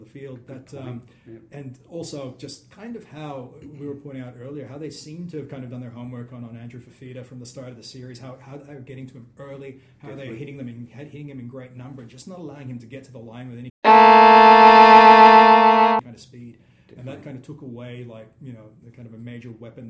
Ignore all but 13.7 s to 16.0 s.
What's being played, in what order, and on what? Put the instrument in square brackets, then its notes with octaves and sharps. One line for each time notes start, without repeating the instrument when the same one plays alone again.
[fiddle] A3 A#3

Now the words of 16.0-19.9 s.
kind of speed. Definitely. And that kind of took away, like you know, the kind of a major weapon